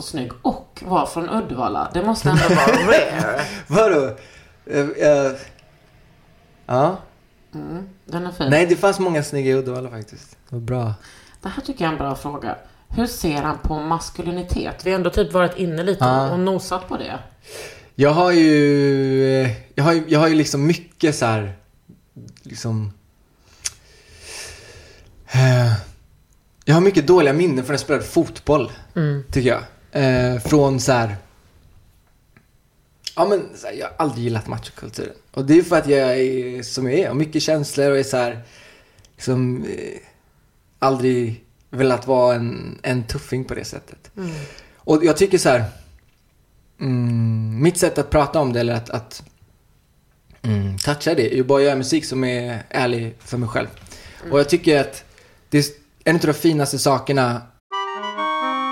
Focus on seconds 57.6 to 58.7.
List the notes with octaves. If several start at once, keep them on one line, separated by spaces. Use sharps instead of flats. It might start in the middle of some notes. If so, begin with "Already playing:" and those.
G4 B5
A#5
G#3
B5
D#4 C#6
C4